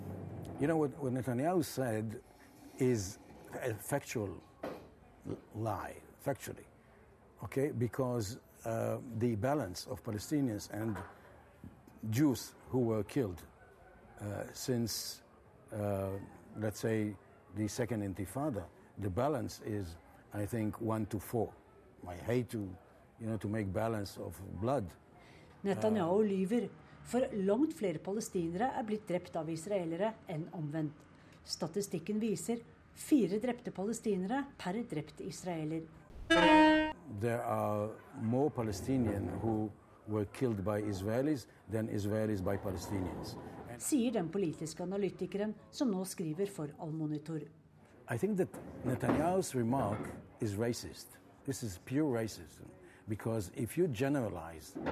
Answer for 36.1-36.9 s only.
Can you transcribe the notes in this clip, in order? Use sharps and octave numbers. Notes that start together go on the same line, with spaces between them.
E4
F3
D#4